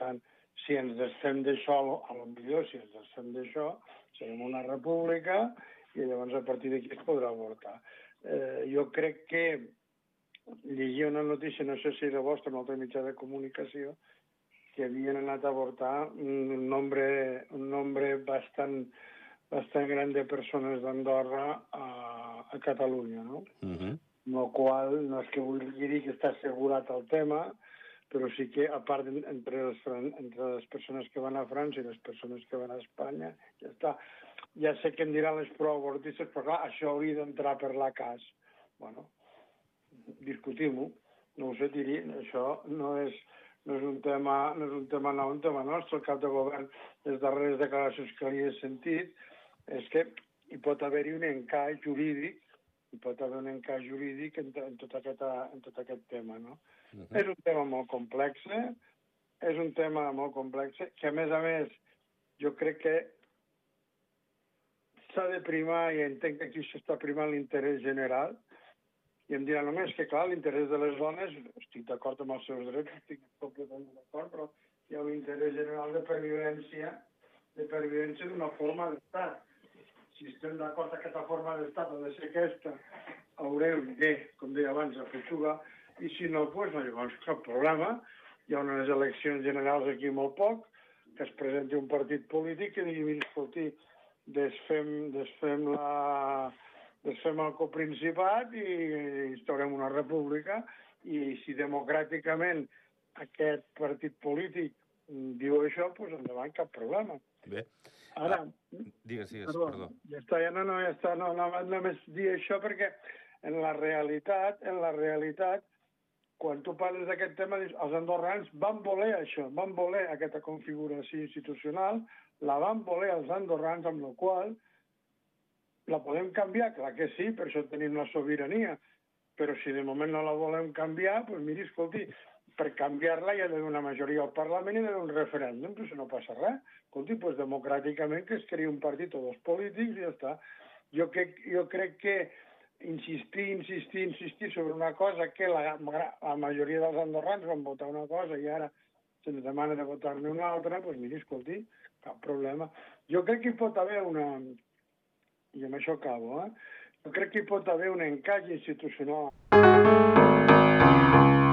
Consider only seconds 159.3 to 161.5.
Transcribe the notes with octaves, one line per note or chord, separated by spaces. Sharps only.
G#2 G#4
F#4
G#4
A3
G#1
G#1
C#2
C#2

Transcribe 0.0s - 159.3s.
tant, si ens desfem d'això, a lo millor si ens desfem d'això, serem una república i llavors a partir d'aquí es podrà avortar. Eh, jo crec que llegia una notícia, no sé si era vostra, en altre mitjà de comunicació, que havien anat a avortar un nombre, un nombre bastant, bastant gran de persones d'Andorra a, a Catalunya, no? Uh -huh. Amb el qual no és que vulgui dir que està assegurat el tema, però sí que, a part, entre les, entre les persones que van a França i les persones que van a Espanya, ja està. Ja sé que em diran les proavortistes, però clar, això hauria d'entrar per la cas. Bueno, discutim-ho. No ho sé, Tiri, això no és, no és un tema, no és un tema nou, un tema nostre. El cap de govern, les darreres declaracions que li he sentit, és que hi pot haver-hi un encaix jurídic, hi pot haver un encaix jurídic en, en, tot, aquest, en tot aquest tema, no? Uh -huh. És un tema molt complex, eh? és un tema molt complex, que a més a més jo crec que s'ha de primar, i entenc que aquí s'està primant l'interès general, i em dirà només que, clar, l'interès de les dones, estic d'acord amb els seus drets, estic completament d'acord, però hi ha un interès general de pervivència, de pervivència d'una forma d'estat. Si estem d'acord que aquesta forma d'estat ha de ser aquesta, haurem de, com deia abans, afeixugar, i si no, doncs no, llavors cap problema. Hi ha unes eleccions generals aquí molt poc, que es presenti un partit polític i digui, mira, escolti, desfem, desfem la, desfem el coprincipat i instaurem una república i si democràticament aquest partit polític diu això, doncs endavant, cap problema. Bé. Ara, ah, digues, digues, perdó, perdó. Ja està, ja no, no, ja està, no, no, només dir això perquè en la realitat, en la realitat, quan tu parles d'aquest tema, dius, els andorrans van voler això, van voler aquesta configuració institucional, la van voler els andorrans, amb la qual la podem canviar? Clar que sí, per això tenim la sobirania. Però si de moment no la volem canviar, doncs miri, escolti, per canviar-la hi ha d'haver una majoria al Parlament i d'haver un referèndum, però si no passa res. Escolti, doncs democràticament que es creï un partit o dos polítics i ja està. Jo, que, jo crec que insistir, insistir, insistir sobre una cosa que la, la majoria dels andorrans van votar una cosa i ara se'ns demana de votar-ne una altra, doncs miri, escolti, cap problema. Jo crec que hi pot haver una... I amb això acabo, eh? Jo crec que hi pot haver un encaix institucional